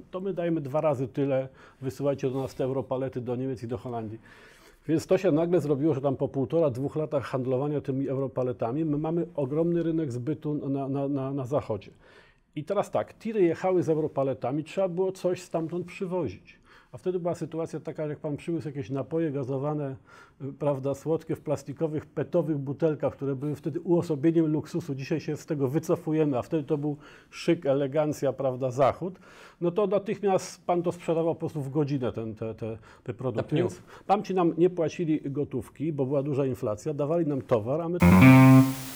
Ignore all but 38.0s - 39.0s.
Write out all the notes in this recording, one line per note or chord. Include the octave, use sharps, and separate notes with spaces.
F2
F#2
C3